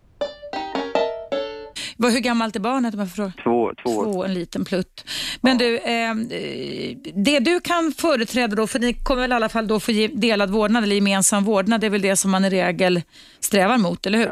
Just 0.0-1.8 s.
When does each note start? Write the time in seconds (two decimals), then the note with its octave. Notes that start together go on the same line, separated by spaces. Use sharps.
0.21 D5
0.53 D#4 G4
0.75 C#4 G4 A#4
0.95 A#4 D#5 E5 A5
1.32 D4 A4 C#5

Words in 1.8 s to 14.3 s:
Okay. Hur gammalt är barnet om jag får fråga? Två, två. Två, en liten plutt. Men ja. du, eh, det du kan företräda då, för ni kommer väl i alla fall då få delad vårdnad eller gemensam vårdnad, det är väl det som man i regel strävar mot, eller hur?